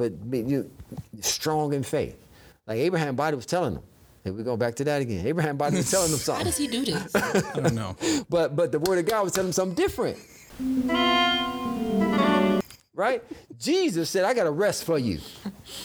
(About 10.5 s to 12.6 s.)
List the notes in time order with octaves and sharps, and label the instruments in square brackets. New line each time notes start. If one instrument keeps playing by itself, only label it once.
[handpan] C4
B3
[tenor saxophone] E4
F4
[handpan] A#3
A3
G3
[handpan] G#3 [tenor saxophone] E4
[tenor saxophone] D4
[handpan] F#3 [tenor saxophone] C#4
[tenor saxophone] D4
[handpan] G3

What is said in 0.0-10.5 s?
But be- you strong in faith, like Abraham body was telling him. Here we go back to that again. Abraham body was telling him How does he do this? I don't know. But but the word of God was telling him something different,